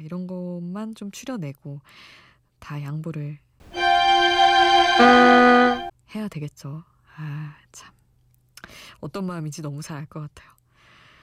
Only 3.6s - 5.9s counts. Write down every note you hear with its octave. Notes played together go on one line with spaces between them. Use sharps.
F4 G5 G6
B3